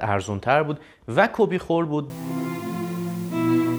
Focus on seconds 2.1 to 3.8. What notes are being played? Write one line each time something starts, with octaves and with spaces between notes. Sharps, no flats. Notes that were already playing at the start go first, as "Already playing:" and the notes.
Already playing: C3 E3
F4
A2 F3
B2 E4